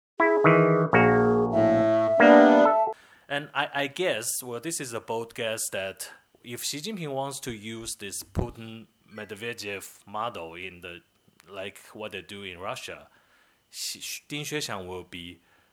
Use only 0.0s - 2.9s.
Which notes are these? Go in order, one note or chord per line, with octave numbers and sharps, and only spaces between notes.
E4 G#4
D#3 E3
A#1 A#3 F#4 G#4
A2 E5
G3 A#3 B3 D4
A4